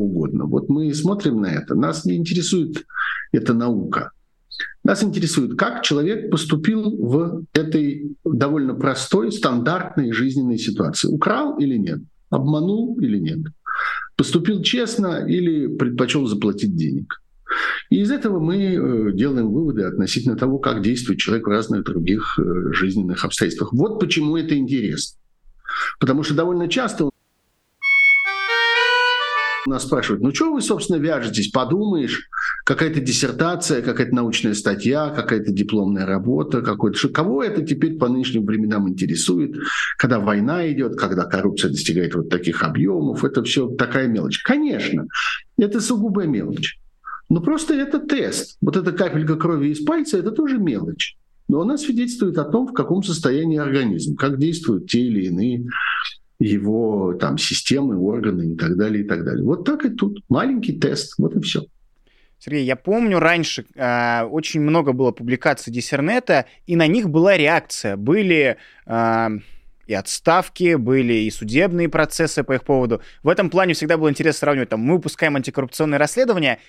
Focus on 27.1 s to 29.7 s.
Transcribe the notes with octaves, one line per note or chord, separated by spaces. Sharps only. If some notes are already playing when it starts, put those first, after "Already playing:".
C#6
G4
A#4
B4
D5
A4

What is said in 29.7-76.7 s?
нас спрашивают, ну что вы, собственно, вяжетесь? Подумаешь, какая-то диссертация, какая-то научная статья, какая-то дипломная работа, какой-то... Кого это теперь по нынешним временам интересует, когда война идет, когда коррупция достигает вот таких объемов, это все такая мелочь. Конечно, это сугубая мелочь. Но просто это тест. Вот эта капелька крови из пальца– это тоже мелочь. Но она свидетельствует о том, в каком состоянии организм, как действуют те или иные его там системы, органы и так далее, и так далее. Вот так и тут. Маленький тест, вот и все. Сергей, я помню, раньше э, очень много было публикаций Диссернета, и на них была реакция. Были э, и отставки, были и судебные процессы по их поводу. В этом плане всегда было интересно сравнивать. Там, мы выпускаем антикоррупционные расследования,